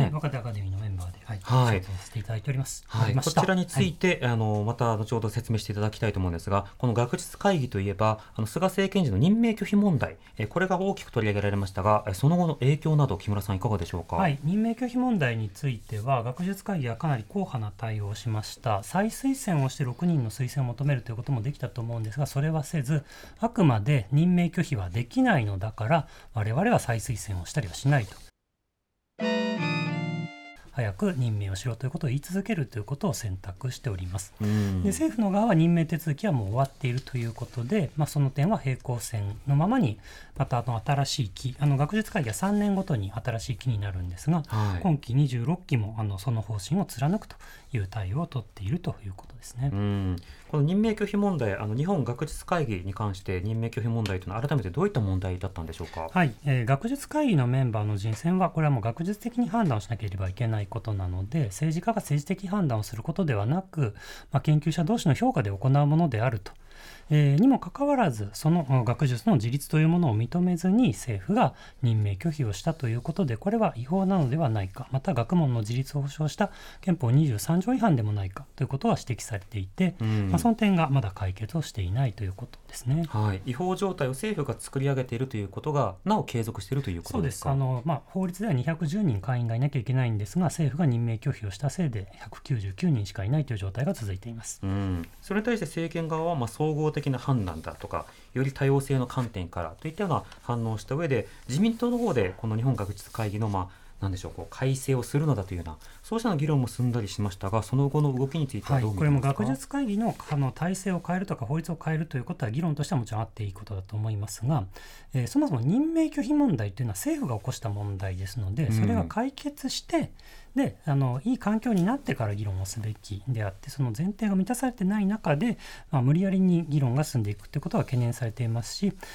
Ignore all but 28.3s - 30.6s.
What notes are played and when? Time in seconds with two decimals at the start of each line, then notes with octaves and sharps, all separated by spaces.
29.20 G3 A3 B4 E5 A#5
29.58 A#2 D#3 F3 D4 D#6
29.91 F5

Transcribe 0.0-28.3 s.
はい、若手アカデミーのメンバーで、はい、はい、させていただいております。はい、こちらについて、はい、あのまた後ほど説明していただきたいと思うんですが、この学術会議といえば、あの菅政権時の任命拒否問題、えー、これが大きく取り上げられましたが、その後の影響など木村さんいかがでしょうか？はい、任命拒否問題については学術会議はかなり硬派な対応をしました。再推薦をして6人の推薦を求めるということもできたと思うんですが、それはせず、あくまで任命拒否はできないのだから我々は再推薦をしたりはしないと。